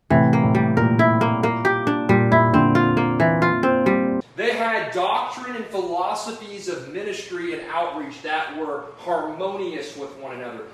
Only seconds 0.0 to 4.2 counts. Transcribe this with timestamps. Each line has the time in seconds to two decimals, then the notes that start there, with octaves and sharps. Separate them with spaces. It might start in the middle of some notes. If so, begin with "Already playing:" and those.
0.10 A2 C3 E3
0.33 A#3
0.43 A2
0.55 G3
0.77 A#2 A#4
0.99 E4
1.21 A#3
1.43 A#3
1.65 G4
1.87 D4
2.09 A#2 G3
2.31 A#2 E4
2.53 A#2 D3 C4
2.75 F4
2.97 A#3
3.20 E3
3.42 F4
3.63 C4
3.86 G3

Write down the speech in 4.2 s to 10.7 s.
They had doctrine and philosophies of ministry and outreach that were harmonious with one another,